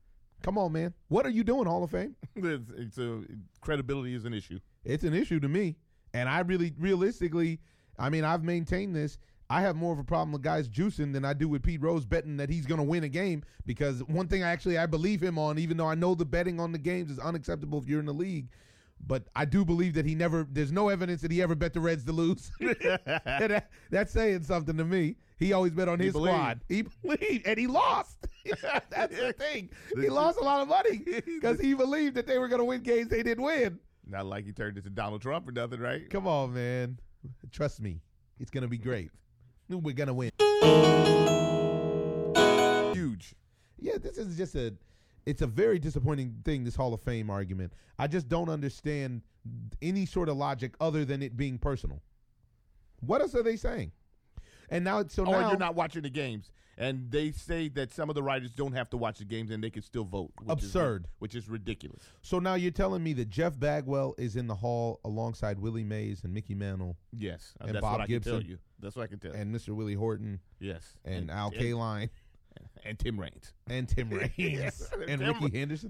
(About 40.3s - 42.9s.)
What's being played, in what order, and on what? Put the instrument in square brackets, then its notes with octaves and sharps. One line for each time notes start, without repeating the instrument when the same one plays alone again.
[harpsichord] G#4
E2 D#3 G#3 A4
F#4
G#4
E5
B2 G#3 B3 E4 F#5
F#5